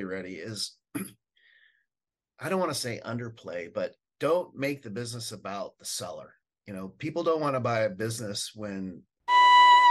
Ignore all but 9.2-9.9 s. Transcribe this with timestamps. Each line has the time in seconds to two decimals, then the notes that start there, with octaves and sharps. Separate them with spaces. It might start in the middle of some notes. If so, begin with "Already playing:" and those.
9.30 B5